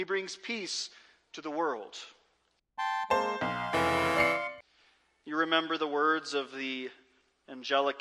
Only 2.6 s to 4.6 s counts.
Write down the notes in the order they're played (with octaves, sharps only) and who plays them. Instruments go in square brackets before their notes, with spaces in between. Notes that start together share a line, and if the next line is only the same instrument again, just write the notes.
[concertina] G5 A5 C6
[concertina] G#3 A#3 [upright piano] C5 A5
[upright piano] B1 [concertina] F5 C6
[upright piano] F1 [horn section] C#3 E3
[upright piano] D5 C7 C#7